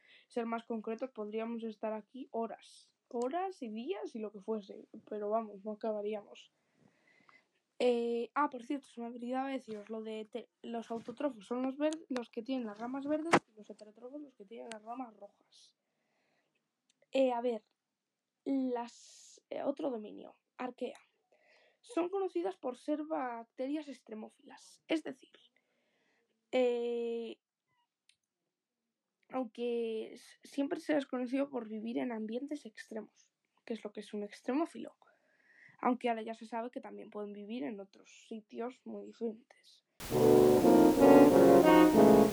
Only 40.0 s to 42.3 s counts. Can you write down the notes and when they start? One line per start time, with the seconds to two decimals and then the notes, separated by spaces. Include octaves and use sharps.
40.11 D2 B2
40.61 A2 F3 A#3 C4 D#4
40.97 F#2 B2 D3 A#3 C#4 D4
41.30 A#2 C#3 F#3 G3 F4 C5
41.62 F3 D#4 F#4
41.93 A#2 C#3 E3 G#3 A3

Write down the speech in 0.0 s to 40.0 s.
ser más concretos, podríamos estar aquí horas. Horas y días y lo que fuese. Pero vamos, no acabaríamos. Eh, ah, por cierto, se me olvidaba deciros lo de los autotrofos son los, los que tienen las ramas verdes y los heterotrofos los que tienen las ramas rojas. Eh, a ver, las, eh, otro dominio, arquea. Son conocidas por ser bacterias extremófilas, es decir, eh, aunque siempre se les conocido por vivir en ambientes extremos, que es lo que es un extremófilo, aunque ahora ya se sabe que también pueden vivir en otros sitios muy diferentes.